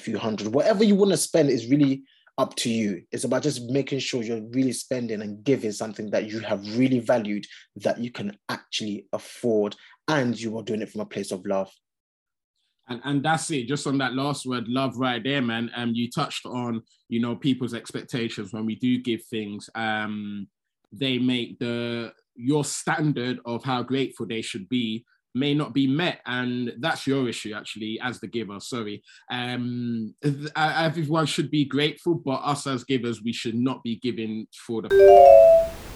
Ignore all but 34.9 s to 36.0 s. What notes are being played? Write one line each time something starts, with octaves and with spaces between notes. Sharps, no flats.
G4
D5
F5
C#5
E5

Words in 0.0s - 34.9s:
few hundred, whatever you want to spend is really up to you. It's about just making sure you're really spending and giving something that you have really valued that you can actually afford and you are doing it from a place of love. And, and that's it. Just on that last word, love, right there, man. Um, you touched on, you know, people's expectations when we do give things. Um, they make the your standard of how grateful they should be may not be met and that's your issue actually as the giver sorry. Um everyone should be grateful but us as givers we should not be giving for the